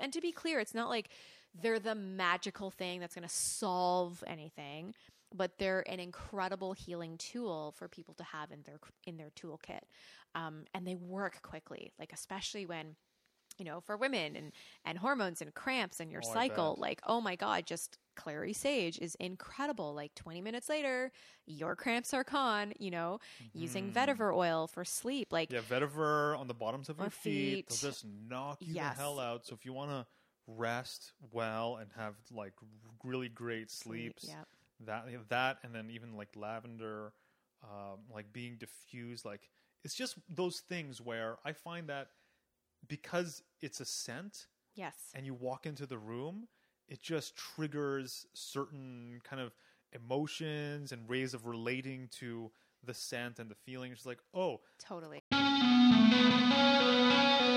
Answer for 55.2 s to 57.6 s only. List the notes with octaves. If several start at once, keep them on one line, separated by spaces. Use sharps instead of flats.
C#4
B3
A3
B3
B3
C#4
B3
C#4
B3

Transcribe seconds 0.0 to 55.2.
And to be clear, it's not like they're the magical thing that's going to solve anything, but they're an incredible healing tool for people to have in their in their toolkit. Um, and they work quickly, like especially when you know, for women and and hormones and cramps and your Oh, cycle, like oh my god, just Clary Sage is incredible. Like 20 minutes later, your cramps are gone, you know, using vetiver oil for sleep. Like Mm-hmm. Yeah, vetiver on the bottoms of your feet. feet. They'll just knock you Yes. the hell out. So if you want to rest well and have like really great sleeps, yep. That that and then even like lavender, um, like being diffused, like it's just those things where I find that because it's a scent yes. and you walk into the room, it just triggers certain kind of emotions and ways of relating to the scent and the feeling. It's like, oh, Totally.